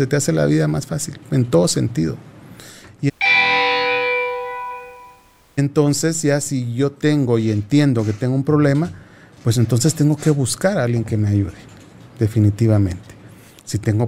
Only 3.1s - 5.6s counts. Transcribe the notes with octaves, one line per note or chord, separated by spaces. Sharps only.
B4 G5